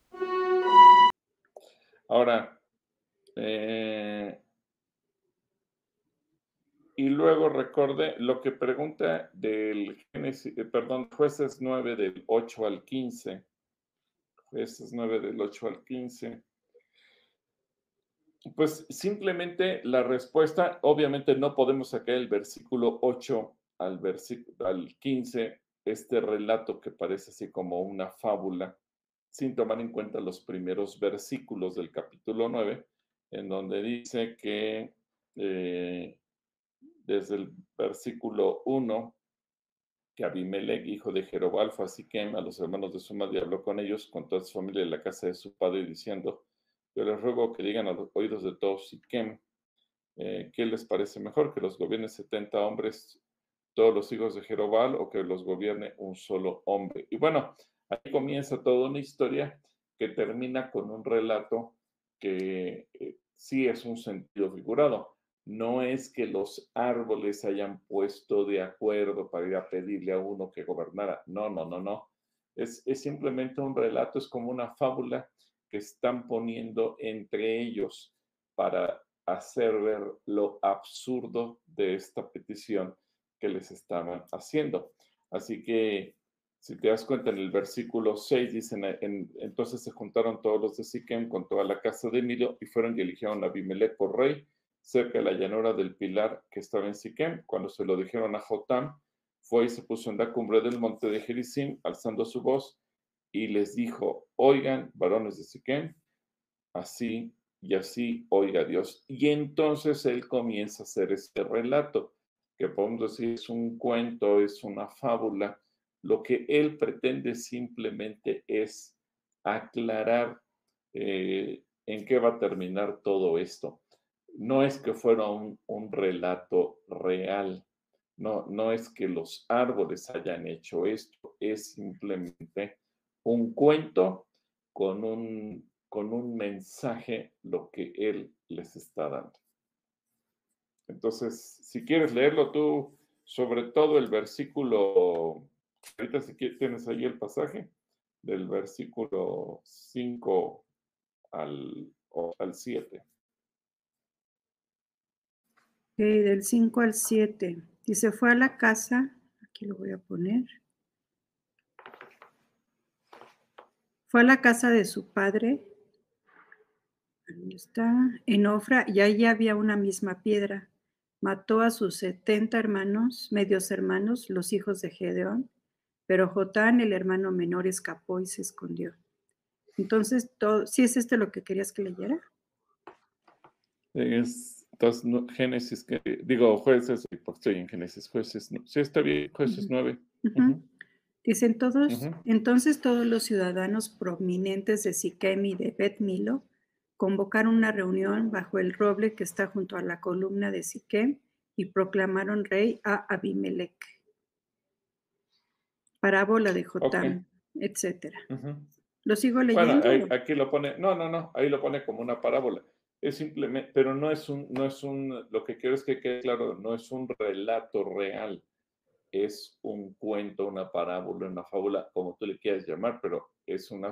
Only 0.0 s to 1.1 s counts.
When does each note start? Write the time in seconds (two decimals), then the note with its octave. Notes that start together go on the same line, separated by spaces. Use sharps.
0.17 F#4
0.70 B5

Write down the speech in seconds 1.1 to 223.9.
Ahora, eh, y luego recordé lo que pregunta del Génesis, eh, perdón, jueces 9 del 8 al 15. Jueces 9 del 8 al 15. Pues simplemente la respuesta, obviamente no podemos sacar el versículo 8 al, al 15, este relato que parece así como una fábula, sin tomar en cuenta los primeros versículos del capítulo 9, en donde dice que eh, desde el versículo 1, que Abimelech, hijo de Jerobal, fue a a los hermanos de su madre, y habló con ellos, con toda su familia en la casa de su padre, diciendo, yo les ruego que digan a los oídos de todos Siquem, eh, ¿qué les parece mejor? ¿Que los gobierne 70 hombres, todos los hijos de Jerobal, o que los gobierne un solo hombre? Y bueno, ahí comienza toda una historia que termina con un relato que eh, sí es un sentido figurado no es que los árboles hayan puesto de acuerdo para ir a pedirle a uno que gobernara. No, no, no, no. Es, simplemente un relato, es como una fábula que están poniendo entre ellos para hacer ver lo absurdo de esta petición que les estaban haciendo. Así que, si te das cuenta, en el versículo 6 dicen, entonces se juntaron todos los de Siquem con toda la casa de Emilio y fueron y eligieron a Abimelech por rey cerca de la llanura del Pilar que estaba en Siquem. Cuando se lo dijeron a Jotam, fue y se puso en la cumbre del monte de Gerizim, alzando su voz, y les dijo, oigan, varones de Siquem, así y así oiga Dios. Y entonces él comienza a hacer este relato, que podemos decir es un cuento, es una fábula. Lo que él pretende simplemente es aclarar eh, en qué va a terminar todo esto no es que fuera un, relato real, no, no es que los árboles hayan hecho esto, es simplemente un cuento con un, con un mensaje, lo que él les está dando. Entonces, si quieres leerlo tú, sobre todo el versículo, ahorita si tienes ahí el pasaje, del versículo 5 al, al 7 del 5 al 7. Y se fue a la casa, aquí lo voy a poner. Fue a la casa de su padre, ¿dónde está? En Ofra, y ahí había una misma piedra. Mató a sus setenta hermanos, medios hermanos, los hijos de Gedeón, pero Jotán, el hermano menor, escapó y se escondió. Entonces, todo, ¿sí es esto lo que querías que leyera? Entonces, Génesis, que, digo, jueces, porque estoy en Génesis, jueces, sí está bien, jueces 9. Dicen todos, entonces todos los ciudadanos prominentes de Siquem y de Bet Milo convocaron una reunión bajo el roble que está junto a la columna de Siquem y proclamaron rey a Abimelech. Parábola de Jotán, etcétera. ¿Lo sigo leyendo? Bueno, aquí lo pone, no, no, no, ahí lo pone como una parábola. Es simplemente, pero no es un, no es un, lo que quiero es que quede claro, no es un relato real es un cuento, una parábola, una fábula, como tú le quieras llamar, pero es una